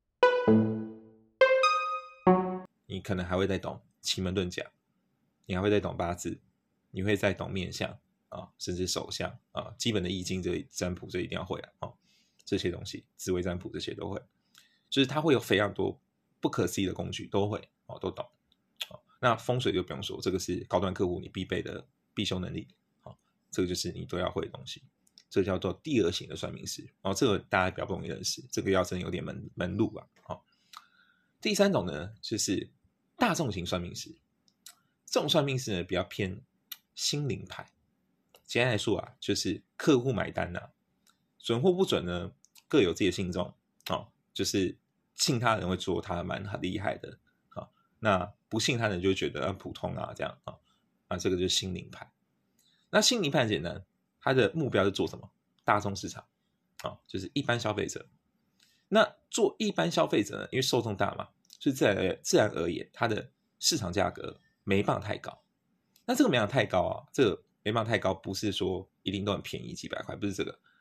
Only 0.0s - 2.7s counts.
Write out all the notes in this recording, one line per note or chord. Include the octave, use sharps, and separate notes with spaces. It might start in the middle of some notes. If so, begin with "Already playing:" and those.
B4
A2
C5
D#6
F#3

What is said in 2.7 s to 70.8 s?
你可能还会再懂。奇门遁甲，你还会再懂八字，你会再懂面相啊，甚至手相啊，基本的易经这占卜这一定要会啊，这些东西紫微占卜这些都会，就是它会有非常多不可思议的工具都会哦，都懂。那风水就不用说，这个是高端客户你必备的必修能力，啊，这个就是你都要会的东西，这叫做第二型的算命师哦，这个大家比较不容易认识，这个要真有点门门路啊，好。第三种呢，就是。大众型算命师，这种算命师呢比较偏心灵派，简单来说啊，就是客户买单呐，准或不准呢，各有自己的信众哦。就是信他的人会做他蛮很厉害的啊，那不信他的人就觉得很普通啊这样啊啊，这个就是心灵派。那心灵派很简单，他的目标是做什么？大众市场啊，就是一般消费者。那做一般消费者呢，因为受众大嘛，所以自然而自然而言，它的市场价格没办法太高。那这个没办法太高啊，这个没办法太高，不是说一定都很便宜几百块，不是这个，